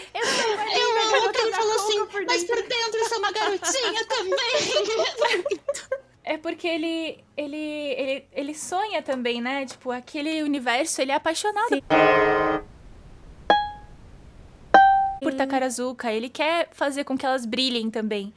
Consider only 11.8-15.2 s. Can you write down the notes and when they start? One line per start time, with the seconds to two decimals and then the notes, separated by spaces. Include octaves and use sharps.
11.90 G#2 D3 D#3
13.50 G#5
14.74 G5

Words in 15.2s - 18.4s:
por Takarazuka, ele quer fazer com que elas brilhem também.